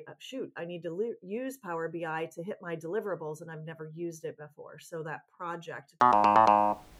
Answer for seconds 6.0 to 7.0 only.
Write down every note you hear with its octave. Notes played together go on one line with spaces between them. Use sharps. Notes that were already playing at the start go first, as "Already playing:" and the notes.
B2
G#2
G#2
A2
G#2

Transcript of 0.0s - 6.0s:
uh, shoot I need to use Power BI to hit my deliverables and I've never used it before so that project